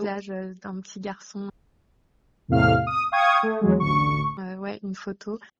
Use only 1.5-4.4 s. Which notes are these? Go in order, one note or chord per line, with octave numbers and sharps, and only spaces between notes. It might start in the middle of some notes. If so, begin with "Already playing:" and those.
A1 E2 A2 C3 F5 F6
D#6
F5 G5 C#6 D#6 G#6
A3
E2 F#3 G#3
A1 D2 C#6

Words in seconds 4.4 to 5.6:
euh, ouais, une photo.